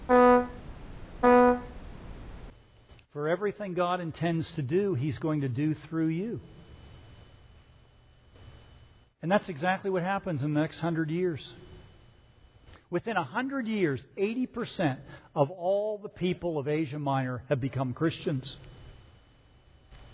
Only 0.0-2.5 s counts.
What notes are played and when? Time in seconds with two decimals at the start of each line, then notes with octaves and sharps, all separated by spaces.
0.09 B3
1.23 B3